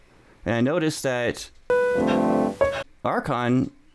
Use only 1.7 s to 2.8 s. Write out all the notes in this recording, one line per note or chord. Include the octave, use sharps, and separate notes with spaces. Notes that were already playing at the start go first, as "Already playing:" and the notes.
Already playing: B4
G2 D3 F3 A3 C4
C#5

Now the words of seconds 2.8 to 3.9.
Archon,